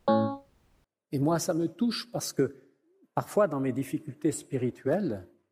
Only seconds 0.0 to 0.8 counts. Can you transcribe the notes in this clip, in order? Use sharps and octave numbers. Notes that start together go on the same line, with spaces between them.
A2 C#4